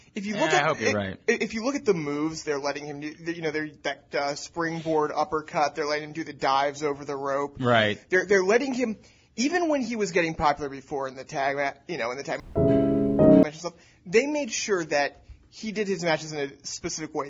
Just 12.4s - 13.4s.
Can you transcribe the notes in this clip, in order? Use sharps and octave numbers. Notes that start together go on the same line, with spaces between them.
C3 E3 G#3 C#4 E4 E5
D#3 F#3 A3 C#4 D#5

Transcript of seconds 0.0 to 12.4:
If you look I at hope you're i- right. if you look at the moves they're letting him do, you know, they're that uh, springboard uppercut, they're letting him do the dives over the rope. Right. They're they're letting him even when he was getting popular before in the tag you know in the tag